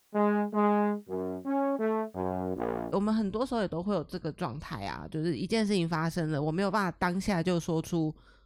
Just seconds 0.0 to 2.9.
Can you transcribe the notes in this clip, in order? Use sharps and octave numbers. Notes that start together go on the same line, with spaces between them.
G#3
G#3
F#2
C#4
A3
F#2
A#1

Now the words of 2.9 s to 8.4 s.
我们很多时候也都会有这个状态啊，就是一件事情发生了，我没有办法当下就说出